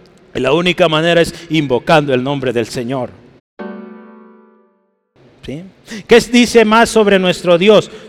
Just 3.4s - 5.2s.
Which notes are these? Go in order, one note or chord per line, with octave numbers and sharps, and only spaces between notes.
G3 A3 B3 F#4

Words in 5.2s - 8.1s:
¿Qué dice más sobre nuestro Dios?